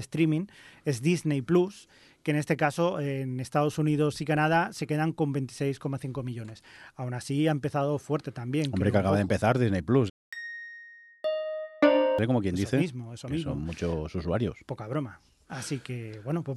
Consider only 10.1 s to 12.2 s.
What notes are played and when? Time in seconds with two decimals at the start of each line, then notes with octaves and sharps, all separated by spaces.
10.33 A#6
11.24 D#5
11.82 D4 C5 D#5 A#5